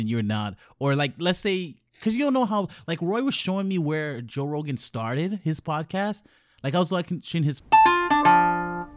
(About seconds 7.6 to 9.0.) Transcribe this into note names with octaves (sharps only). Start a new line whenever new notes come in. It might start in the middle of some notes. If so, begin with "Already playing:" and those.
A5
F4
D4
F3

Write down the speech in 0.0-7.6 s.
and you're not? Or like, let's say, because you don't know how. Like Roy was showing me where Joe Rogan started his podcast. Like I was watching his